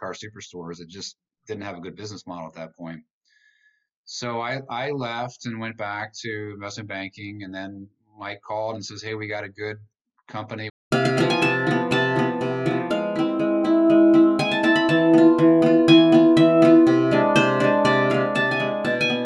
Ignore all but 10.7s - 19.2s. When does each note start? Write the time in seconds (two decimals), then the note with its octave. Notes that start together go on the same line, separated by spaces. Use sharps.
10.92 C3 F5
11.05 F5
11.17 F3 B3 F5
11.30 G#5
11.42 C3 A5
11.67 F3 B3
11.91 C3 A5
12.16 F3 B3
12.41 C3
12.66 F3 B3
12.90 G#3 F5
13.16 C4 E4
13.39 G#3
13.64 C4 E4
13.90 G#3
14.14 C4 E4
14.39 G#3 G#5
14.51 A5
14.63 C4 E4 A5
14.76 B5
14.89 E3 A5
15.14 B3 F4
15.38 E3
15.62 B3 F4
15.88 E3 G#5
16.12 B3 F4
16.37 E3 E5
16.62 B3 F4
16.87 C3
17.11 G#3 D4
17.36 C3 C5
17.60 G#3 D4
17.85 C3 D5
18.10 G#3 D4 F5
18.35 C3 A5
18.51 G#5
18.60 G#3 D4
18.85 B2 A5
19.01 G#5
19.10 B3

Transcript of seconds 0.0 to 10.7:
car superstores. It just didn't have a good business model at that point. So I, I left and went back to investment banking. And then Mike called and says, Hey, we got a good company,